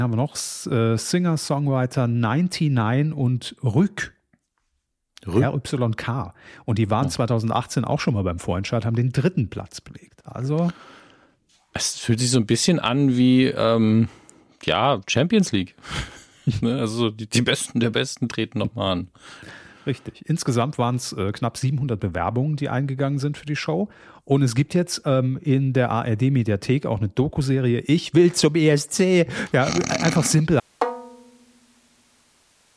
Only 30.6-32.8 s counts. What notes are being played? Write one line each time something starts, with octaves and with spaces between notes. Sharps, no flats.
A#3 B3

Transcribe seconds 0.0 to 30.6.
haben wir noch? Äh, Singer, Songwriter 99 und Rück. RYK. Und die waren 2018 auch schon mal beim Vorentscheid, haben den dritten Platz belegt. Also. Es fühlt sich so ein bisschen an wie, ähm, ja, Champions League. Ne, also die, die, Besten der Besten treten nochmal an. Richtig. Insgesamt waren es äh, knapp 700 Bewerbungen, die eingegangen sind für die Show. Und es gibt jetzt ähm, in der ARD-Mediathek auch eine Doku-Serie Ich will zum ESC. Ja, einfach simpel